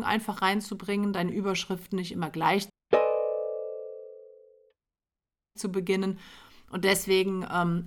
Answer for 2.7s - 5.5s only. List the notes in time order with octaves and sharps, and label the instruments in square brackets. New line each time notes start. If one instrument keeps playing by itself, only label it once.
[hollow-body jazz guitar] A4 B4 C5 D5 D#5 G#5